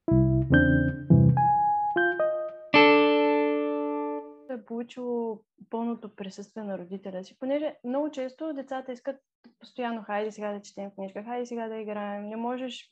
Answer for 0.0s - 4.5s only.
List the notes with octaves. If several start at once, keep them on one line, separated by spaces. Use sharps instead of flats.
C2 E4
E2 C#3 C4 D4 G6
E2 G2 C3 E3
G#5
F4 G6
D#5
D4 A4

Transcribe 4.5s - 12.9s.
е получило пълното присъствие на родителя си, понеже много често децата искат постоянно, хайде сега да четем книжка, хайде сега да играем, не можеш